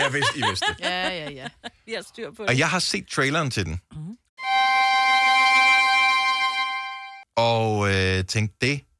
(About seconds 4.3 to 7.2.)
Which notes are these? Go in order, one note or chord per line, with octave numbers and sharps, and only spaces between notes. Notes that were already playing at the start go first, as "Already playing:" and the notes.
G5 C6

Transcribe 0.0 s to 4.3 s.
jeg vidste, I vidste det. Ja, ja, ja. Vi har styr på det. Og jeg har set traileren til den, Mhm.